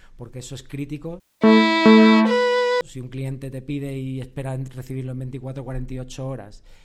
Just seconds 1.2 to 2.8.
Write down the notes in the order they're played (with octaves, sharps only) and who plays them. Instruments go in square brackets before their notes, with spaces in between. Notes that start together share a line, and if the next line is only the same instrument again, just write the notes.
[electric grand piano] A3 [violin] E4
[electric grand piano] A3
[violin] B4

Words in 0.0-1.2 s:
porque eso es crítico.